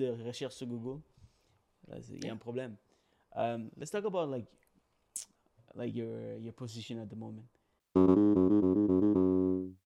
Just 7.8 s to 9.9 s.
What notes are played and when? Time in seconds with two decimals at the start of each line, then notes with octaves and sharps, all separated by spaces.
7.95 F#2
8.07 F#2
8.16 G#2
8.35 F#2
8.49 G#2
8.62 F#2
8.75 G#2
8.88 F#2
9.01 G#2
9.14 F#2